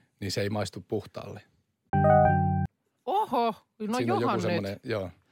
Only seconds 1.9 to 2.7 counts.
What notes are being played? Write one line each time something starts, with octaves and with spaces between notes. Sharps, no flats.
F#2 D3 G3 G5
D#5
F#5
F#2 D3 F#3 G5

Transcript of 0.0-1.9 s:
niin se ei maistu puhtaalle.